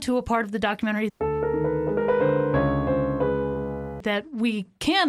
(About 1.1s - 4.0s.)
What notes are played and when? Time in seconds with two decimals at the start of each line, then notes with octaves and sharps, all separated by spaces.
1.20 D2 A4
1.43 A#4
1.53 D#3
1.64 B4
1.87 G#3 B4
1.97 A#4
2.08 B4
2.20 D3 C5
2.53 C#2 C#5
2.87 C#2 C5
3.20 G#3 B4
3.53 G#3